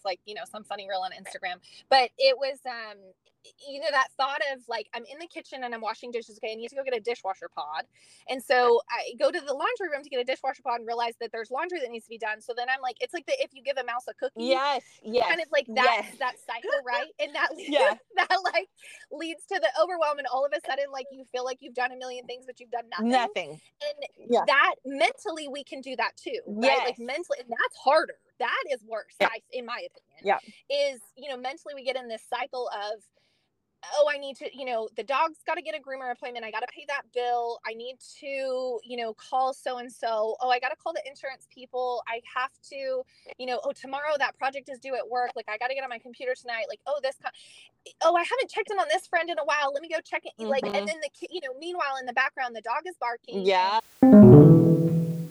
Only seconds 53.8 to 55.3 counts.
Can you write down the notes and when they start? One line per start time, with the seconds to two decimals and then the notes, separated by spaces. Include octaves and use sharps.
54.03 C4
54.13 G#3
54.23 B2
54.32 D3
54.42 E3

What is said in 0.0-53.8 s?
like you know some funny reel on Instagram, but it was um you know that thought of like I'm in the kitchen and I'm washing dishes. Okay, I need to go get a dishwasher pod, and so I go to the laundry room to get a dishwasher pod and realize that there's laundry that needs to be done. So then I'm like, it's like the if you give a mouse a cookie, yes yes kind of like that yes. that cycle right and that Yeah. that like leads to the overwhelm and all of a sudden like you feel like you've done a million things but you've done nothing nothing and Yeah. that mentally we can do that too right like mentally and that's harder that is worse Yeah. I, in my opinion Yeah. is you know mentally we get in this cycle of oh i need to you know the dog's got to get a groomer appointment i got to pay that bill i need to you know call so and so oh i got to call the insurance people i have to you know oh tomorrow that project is due at work like i got to get on my computer tonight like oh this co- oh i haven't checked in on this friend in a while let me go check it like Mhm. and then the ki- you know meanwhile in the background the dog is barking Yeah.